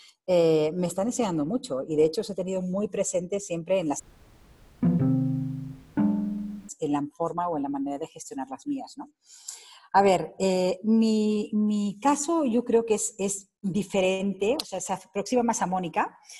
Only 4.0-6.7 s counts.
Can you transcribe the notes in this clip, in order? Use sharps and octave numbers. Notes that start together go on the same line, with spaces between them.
E3 F3 B3
C3 D#3 C4
F#3 G#3 D4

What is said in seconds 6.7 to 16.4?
en la forma o en la manera de gestionar las mías, ¿no? A ver, eh, mi, caso yo creo que es, es, diferente, o sea, se aproxima más a Mónica,